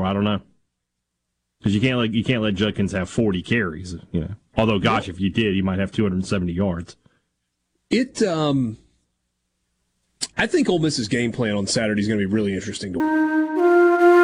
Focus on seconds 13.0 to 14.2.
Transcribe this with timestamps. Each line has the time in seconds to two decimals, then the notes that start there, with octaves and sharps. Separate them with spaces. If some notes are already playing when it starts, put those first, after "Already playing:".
Already playing: D#4
13.55 F#4
13.59 F4
13.99 F4